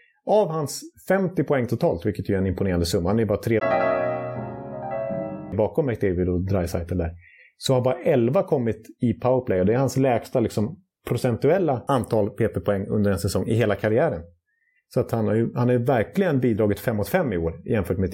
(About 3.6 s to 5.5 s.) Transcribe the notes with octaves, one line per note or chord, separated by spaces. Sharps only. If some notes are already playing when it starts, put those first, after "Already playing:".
B1 B2 A#3 C#4 C#5 E5
D#5 G5
C#5 E5
D#5
C#2 B2 G#3 C#4
D#5
G5
C#5 E5
G1 G2 D#3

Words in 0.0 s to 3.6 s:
av hans 50 poäng totalt, vilket ju är en imponerande summa, han är bara tre